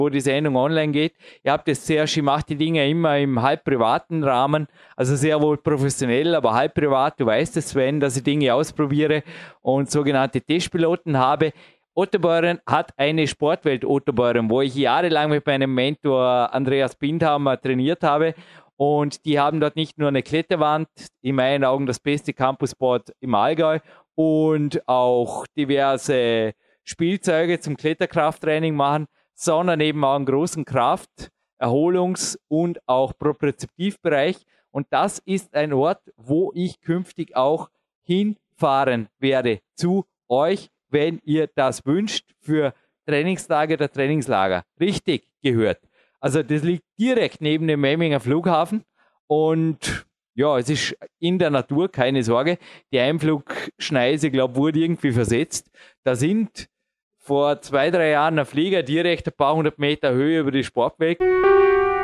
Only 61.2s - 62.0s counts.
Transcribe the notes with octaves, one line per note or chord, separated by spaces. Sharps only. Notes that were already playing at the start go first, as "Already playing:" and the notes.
Already playing: F#4
G4